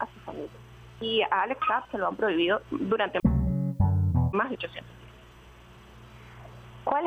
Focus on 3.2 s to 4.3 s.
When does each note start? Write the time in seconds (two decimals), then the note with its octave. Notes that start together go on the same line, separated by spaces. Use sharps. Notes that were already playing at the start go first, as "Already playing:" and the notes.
3.24 C#2 C3 F#3 A3
3.47 C#3 F#3
3.79 F#2 D3
4.14 E2 B2